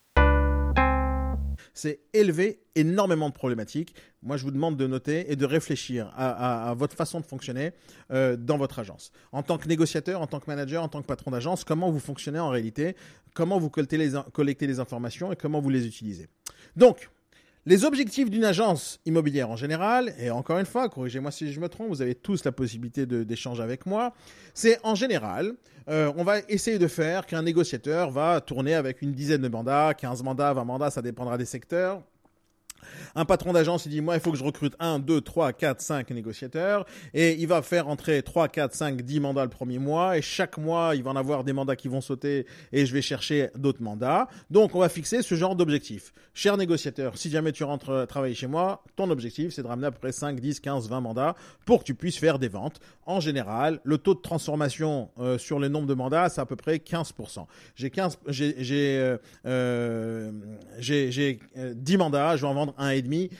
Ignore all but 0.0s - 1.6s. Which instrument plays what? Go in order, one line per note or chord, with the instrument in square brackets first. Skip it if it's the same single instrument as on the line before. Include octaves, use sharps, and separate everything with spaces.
[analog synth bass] C#2 [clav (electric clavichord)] D4 B4
[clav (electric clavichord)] C4 G#5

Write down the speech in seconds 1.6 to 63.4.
c'est élever énormément de problématiques. Moi, je vous demande de noter et de réfléchir à, votre façon de fonctionner euh, dans votre agence. En tant que négociateur, en tant que manager, en tant que patron d'agence, comment vous fonctionnez en réalité, comment vous collectez les, informations et comment vous les utilisez? Donc, les objectifs d'une agence immobilière en général, et encore une fois, corrigez-moi si je me trompe, vous avez tous la possibilité d'échanger avec moi, c'est en général, euh, on va essayer de faire qu'un négociateur va tourner avec une dizaine de mandats, 15 mandats, 20 mandats, ça dépendra des secteurs. Un patron d'agence, il dit, moi, il faut que je recrute 1, 2, 3, 4, 5 négociateurs. Et il va faire entrer 3, 4, 5, 10 mandats le premier mois. Et chaque mois, il va en avoir des mandats qui vont sauter et je vais chercher d'autres mandats. Donc, on va fixer ce genre d'objectif. Cher négociateur, si jamais tu rentres euh, travailler chez moi, ton objectif, c'est de ramener à peu près 5, 10, 15, 20 mandats pour que tu puisses faire des ventes. En général, le taux de transformation euh, sur le nombre de mandats, c'est à peu près 15%. J'ai 15, j'ai, j'ai, euh, euh, j'ai, j'ai euh, 10 mandats, je vais en vendre un et demi.